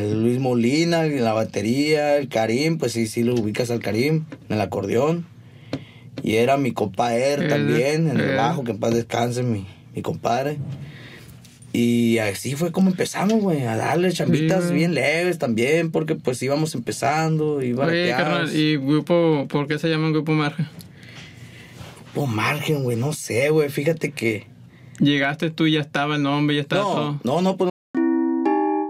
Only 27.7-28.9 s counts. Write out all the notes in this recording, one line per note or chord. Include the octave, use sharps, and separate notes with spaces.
C4 E4
D#4 G4 G#5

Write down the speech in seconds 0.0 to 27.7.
Luis Molina en la batería, el Karim, pues sí, sí lo ubicas al Karim, en el acordeón. Y era mi compa Er también, en el bajo, que en paz descanse mi, mi compadre. Y así fue como empezamos, güey, a darle chambitas bien leves también, porque pues íbamos empezando, iba Oye, carnal, ¿y grupo, por qué se llama Grupo Margen? Grupo Margen, güey, no sé, güey, fíjate que... Llegaste tú y ya estaba el nombre, ya estaba No, todo. no, no, pues